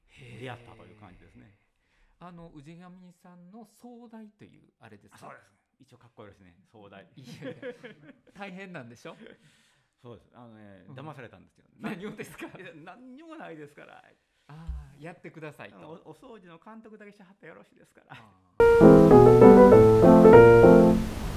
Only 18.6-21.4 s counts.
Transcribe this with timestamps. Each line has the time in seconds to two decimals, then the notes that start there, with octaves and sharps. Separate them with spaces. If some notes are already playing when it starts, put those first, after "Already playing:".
Already playing: A#4
18.81 E3 G#3 C4
19.11 B2 G#4
19.26 A4
19.41 G3 B3 A4
19.57 B4
19.71 A2 A4
20.02 F3 A3 C4
20.25 A4
20.33 A#2 A#4
20.63 F3 A3 C4